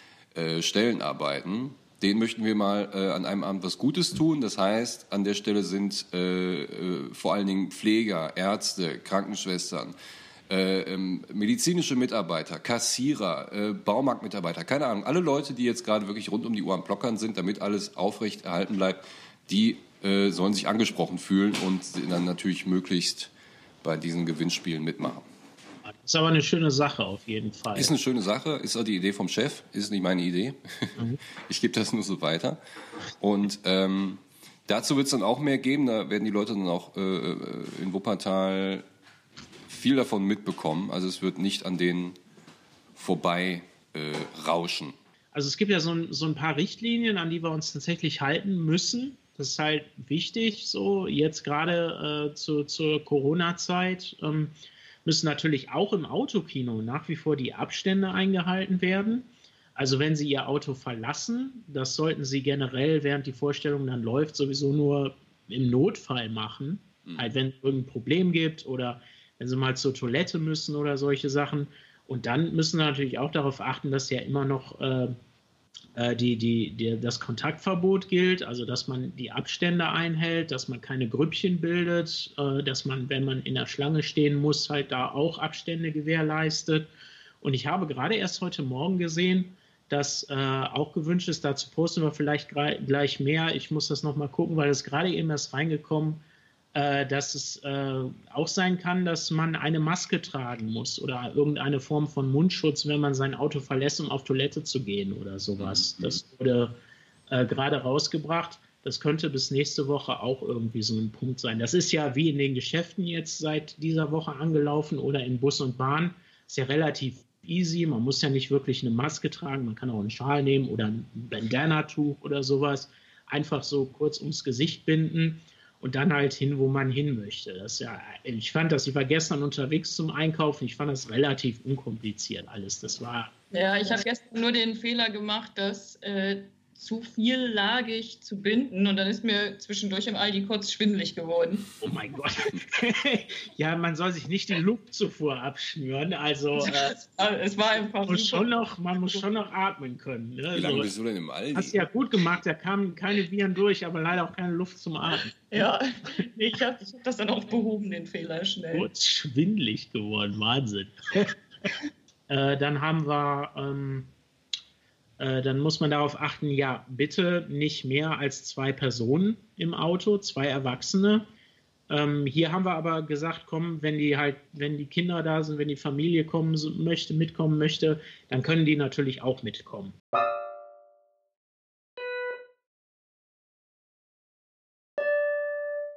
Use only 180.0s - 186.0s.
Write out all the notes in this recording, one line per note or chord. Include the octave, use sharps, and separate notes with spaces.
D5 F5 D#6 E6
B4
D5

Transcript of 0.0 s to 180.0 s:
äh, Stellen arbeiten, den möchten wir mal äh, an einem Abend was Gutes tun. Das heißt, an der Stelle sind äh, äh, vor allen Dingen Pfleger, Ärzte, Krankenschwestern, äh, ähm, medizinische Mitarbeiter, Kassierer, äh, Baumarktmitarbeiter, keine Ahnung, alle Leute, die jetzt gerade wirklich rund um die Uhr am Blockern sind, damit alles aufrecht erhalten bleibt, die äh, sollen sich angesprochen fühlen und dann natürlich möglichst bei diesen Gewinnspielen mitmachen. Ist aber eine schöne Sache auf jeden Fall. Ist eine schöne Sache, ist auch die Idee vom Chef, ist nicht meine Idee. Mhm. Ich gebe das nur so weiter. Und ähm, dazu wird es dann auch mehr geben. Da werden die Leute dann auch äh, in Wuppertal viel davon mitbekommen. Also es wird nicht an denen vorbei äh, rauschen. Also es gibt ja so ein, so ein paar Richtlinien, an die wir uns tatsächlich halten müssen. Das ist halt wichtig, so jetzt gerade äh, zu, zur Corona-Zeit. Ähm, müssen natürlich auch im Autokino nach wie vor die Abstände eingehalten werden. Also wenn Sie Ihr Auto verlassen, das sollten Sie generell, während die Vorstellung dann läuft, sowieso nur im Notfall machen. Mhm. Halt, wenn es irgendein Problem gibt oder wenn Sie mal zur Toilette müssen oder solche Sachen. Und dann müssen Sie natürlich auch darauf achten, dass ja immer noch äh, die, die, die, das Kontaktverbot gilt, also dass man die Abstände einhält, dass man keine Grüppchen bildet, äh, dass man, wenn man in der Schlange stehen muss, halt da auch Abstände gewährleistet. Und ich habe gerade erst heute Morgen gesehen, dass äh, auch gewünscht ist, dazu posten wir vielleicht gleich mehr. Ich muss das nochmal gucken, weil es gerade eben erst reingekommen, äh, dass es äh, auch sein kann, dass man eine Maske tragen muss oder irgendeine Form von Mundschutz, wenn man sein Auto verlässt, um auf Toilette zu gehen oder sowas. Mhm. Das wurde äh, gerade rausgebracht. Das könnte bis nächste Woche auch irgendwie so ein Punkt sein. Das ist ja wie in den Geschäften jetzt seit dieser Woche angelaufen oder in Bus und Bahn. Ist ja relativ easy. Man muss ja nicht wirklich eine Maske tragen. Man kann auch einen Schal nehmen oder ein Bandana-Tuch oder sowas. Einfach so kurz ums Gesicht binden und dann halt hin, wo man hin möchte. Das ja, ich fand das, ich war gestern unterwegs zum Einkaufen, ich fand das relativ unkompliziert alles. Das war. Ja, ich habe gestern nur den Fehler gemacht, dass äh, zu viel lagig zu binden und dann ist mir zwischendurch im Aldi kurz schwindelig geworden. Oh mein Gott. ja, man soll sich nicht die Luftzufuhr abschnüren. Also äh, es war einfach muss schon noch, man muss schon noch atmen können. Ne? Wie lange also, bist du denn im Aldi? Hast du ja gut gemacht, da kamen keine Viren durch, aber leider auch keine Luft zum Atmen. Ja, ich habe hab das dann auch behoben, den Fehler schnell. Kurz schwindelig geworden, Wahnsinn. äh, dann haben wir ähm, äh, dann muss man darauf achten, ja, bitte nicht mehr als zwei Personen im Auto, zwei Erwachsene. Ähm, hier haben wir aber gesagt, komm, wenn die halt, wenn die Kinder da sind, wenn die Familie kommen möchte, mitkommen möchte, dann können die natürlich auch mitkommen.